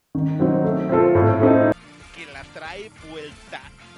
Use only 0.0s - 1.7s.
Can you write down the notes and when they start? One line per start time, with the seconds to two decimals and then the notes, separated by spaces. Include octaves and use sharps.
0.15 D#3
0.40 F#3 C4 D#4
0.64 A3
0.89 C4 F4 A4
1.15 A2
1.40 A3 C4 D#4 A4